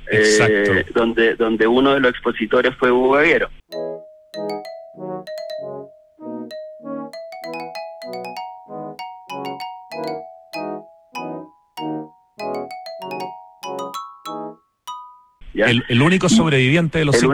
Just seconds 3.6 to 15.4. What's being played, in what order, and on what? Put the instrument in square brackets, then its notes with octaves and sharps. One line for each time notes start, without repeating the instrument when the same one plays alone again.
[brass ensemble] E3 B3 E4 G#4 C#5 [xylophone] D#5
[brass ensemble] E3 G#3 D#4 G#4 [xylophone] D#5
[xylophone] F#5
E5
[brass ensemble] D#2 D#3 F#3
[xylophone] D#5
E5
D#5
[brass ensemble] F#2 C#3 G#3
B2 A#3 D#4
[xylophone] D#5
[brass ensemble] D#3 A#3 C#4
[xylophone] E5
F#5
[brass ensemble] E3 B3 E4 B4 [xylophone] E5
[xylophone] G#5
F#5
E5 G#5
[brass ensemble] B2 F#3 B3 [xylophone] E5
[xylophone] F#5
G#5
F#5 A#5
[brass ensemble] E2 D#3 G#3 B3
[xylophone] F#5 A#5
[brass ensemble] C#2 C#3 F#3 C#4 F#4 [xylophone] G#5 B5
[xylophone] F#5 A#5
F#5 A#5
[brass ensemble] F#2 D#3 A#3 E4 B4 [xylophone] E5 G#5
[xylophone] E5
F#5
[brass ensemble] E3 G#3 D#4 F#4 [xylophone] E5 G#5
[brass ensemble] F#2 E3 B3 D#4 [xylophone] G#5 B5
[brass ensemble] D#2 D#3 A#3 D#4 F#4 [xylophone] F#5 A#5
[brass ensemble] E2 B2 G#3 C#4 G#4 [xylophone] E5 G#5
[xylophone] F#5
F#5
E5
[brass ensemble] D#2 C#3 F#3 [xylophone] A#5
[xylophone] G#5
F#5 A#5
[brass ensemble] C#2 C#3 F#3 [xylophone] G#5 B5
[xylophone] B5 D#6
C#6 E6
[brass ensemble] E3 A#3 D#4 G#4 [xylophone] C#6 E6
[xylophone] B5 D#6